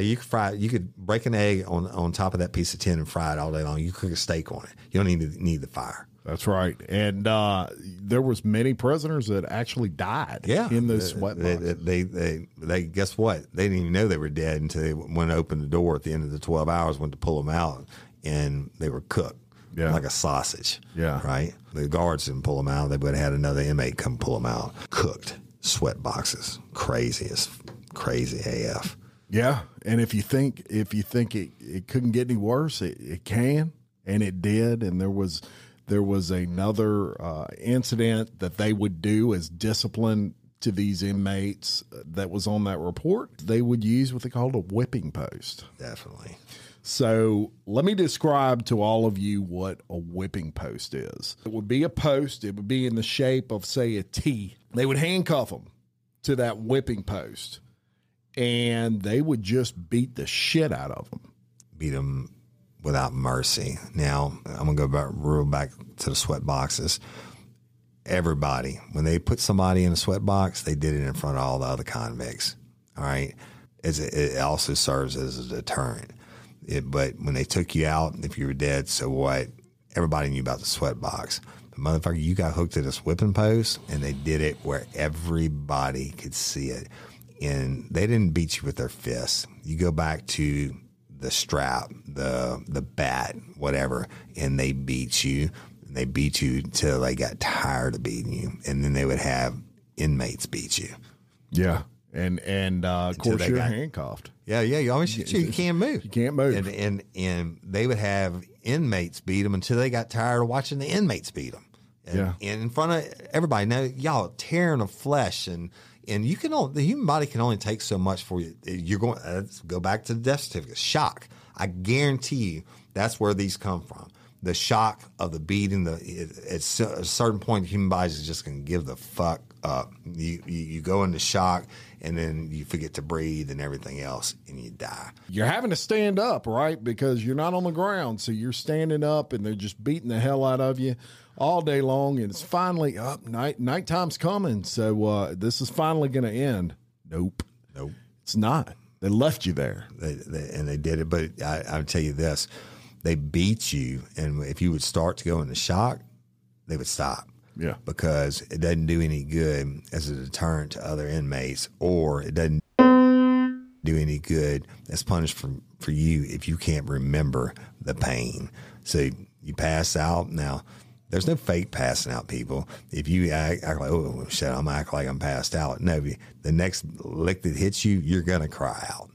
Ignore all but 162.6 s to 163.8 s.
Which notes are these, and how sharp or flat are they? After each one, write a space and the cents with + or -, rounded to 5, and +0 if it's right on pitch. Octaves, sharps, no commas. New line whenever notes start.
C4 -45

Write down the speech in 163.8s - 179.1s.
do any good as punishment for for you if you can't remember the pain. So you pass out now. There's no fake passing out, people. If you act, act like, oh shit, I'm act like I'm passed out. No, the next lick that hits you, you're gonna cry out.